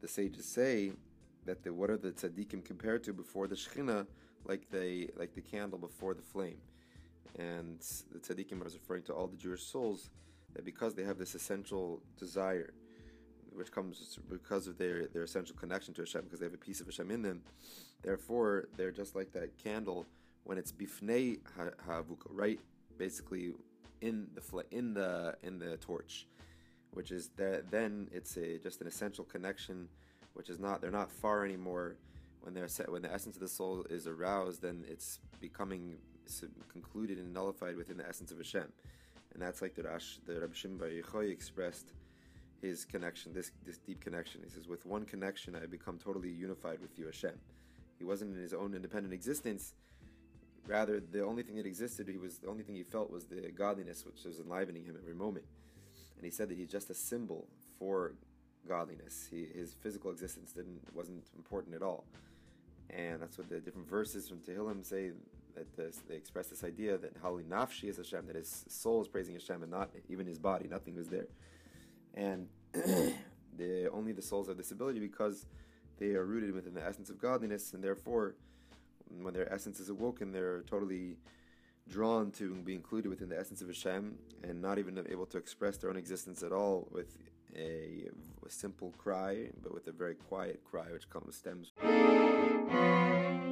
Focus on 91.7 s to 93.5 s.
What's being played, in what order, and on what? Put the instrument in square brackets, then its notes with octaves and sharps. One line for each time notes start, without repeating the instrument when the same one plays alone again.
[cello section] A#3 C4 D4 D#4 G#4 A4
F3 B3 F4 C#5
C4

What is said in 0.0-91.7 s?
the sages say that the what are the tzaddikim compared to before the Shechina, like they like the candle before the flame, and the tzaddikim is referring to all the Jewish souls that because they have this essential desire, which comes because of their their essential connection to Hashem, because they have a piece of Hashem in them, therefore they're just like that candle when it's bifnei havuka, right? Basically, in the in the in the torch, which is that then it's a just an essential connection which is not they're not far anymore. When they're set, when the essence of the soul is aroused, then it's becoming concluded and nullified within the essence of Hashem, and that's like the Rash, the Rabbi Shimon Bar Yochai expressed his connection, this this deep connection. He says, with one connection, I become totally unified with you, Hashem. He wasn't in his own independent existence, Rather, the only thing that existed, he was the only thing he felt was the godliness which was enlivening him every moment. And he said that he's just a symbol for godliness. He, his physical existence didn't wasn't important at all. And that's what the different verses from Tehillim say that this, they express this idea that Hali Nafshi is Hashem, that his soul is praising Hashem and not even his body, nothing was there. And the, only the souls have this ability because they are rooted within the essence of godliness, and therefore, when their essence is awoken, they're totally drawn to be included within the essence of Hashem and not even able to express their own existence at all with a, a simple cry, but with a very quiet cry, which comes stems